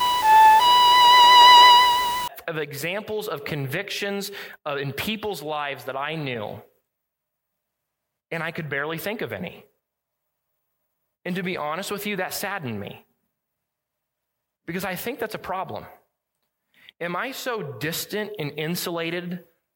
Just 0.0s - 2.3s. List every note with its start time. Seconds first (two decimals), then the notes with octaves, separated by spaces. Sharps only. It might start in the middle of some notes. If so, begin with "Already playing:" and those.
Already playing: B5
0.25 A5
0.64 B5